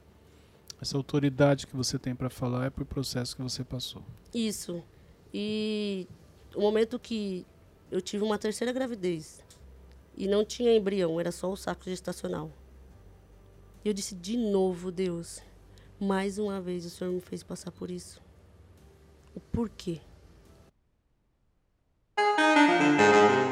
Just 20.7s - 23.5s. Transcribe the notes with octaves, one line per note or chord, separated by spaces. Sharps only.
G#4
D#4
D4
F3
D3
G#2
G#2
C3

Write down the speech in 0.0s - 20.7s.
Essa autoridade que você tem para falar é por processo que você passou. Isso. E o momento que eu tive uma terceira gravidez e não tinha embrião, era só o saco gestacional. E eu disse de novo, Deus, mais uma vez o Senhor me fez passar por isso. O porquê?